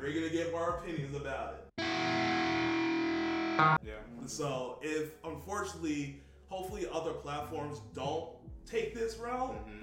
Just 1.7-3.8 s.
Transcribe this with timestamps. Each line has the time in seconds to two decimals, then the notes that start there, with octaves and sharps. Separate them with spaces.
1.78 E4 F#4
3.59 D#3